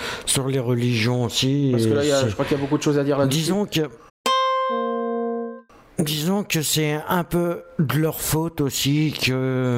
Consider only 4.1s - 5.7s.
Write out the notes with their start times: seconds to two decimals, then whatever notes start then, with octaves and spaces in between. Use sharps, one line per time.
4.26 C5
4.71 A#3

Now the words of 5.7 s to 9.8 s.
disons que c'est un peu de leur faute aussi que.